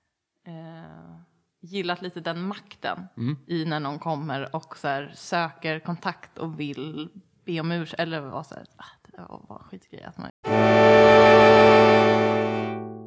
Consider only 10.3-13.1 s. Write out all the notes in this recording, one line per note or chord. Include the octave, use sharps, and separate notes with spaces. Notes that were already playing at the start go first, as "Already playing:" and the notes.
A2 F#4 G4 A4 D5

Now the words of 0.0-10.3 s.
eh, gillat lite den makten i när någon kommer och så här, söker kontakt och vill be om ursäkt eller vara så här, ah, det där var en skitgrej, att man